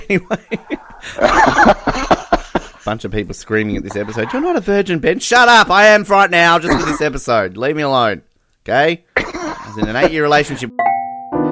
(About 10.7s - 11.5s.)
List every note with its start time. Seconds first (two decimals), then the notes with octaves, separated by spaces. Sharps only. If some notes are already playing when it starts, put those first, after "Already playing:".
Already playing: B3
10.79 F5
10.86 G5
11.32 D#3 B3 D4 F4